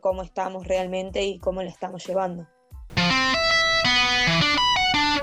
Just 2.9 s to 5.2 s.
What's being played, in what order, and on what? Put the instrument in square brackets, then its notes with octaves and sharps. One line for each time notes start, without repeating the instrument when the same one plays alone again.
[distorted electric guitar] F3
C4
E5
E5
B3
E3
D4
B5
F#5
D4